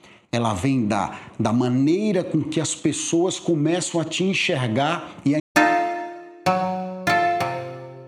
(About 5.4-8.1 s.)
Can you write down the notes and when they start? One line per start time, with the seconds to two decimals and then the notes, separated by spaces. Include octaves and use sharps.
5.56 D#4 F4 A4
6.46 F#3
7.07 F4 A4
7.40 C3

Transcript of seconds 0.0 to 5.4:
ela vem da, da maneira com que as pessoas começam a te enxergar e a